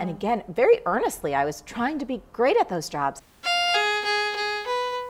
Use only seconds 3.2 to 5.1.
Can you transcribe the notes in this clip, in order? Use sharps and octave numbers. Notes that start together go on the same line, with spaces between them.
F5
G#4
G#4
G#4
B4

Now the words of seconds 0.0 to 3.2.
And again, very earnestly, I was trying to be great at those jobs.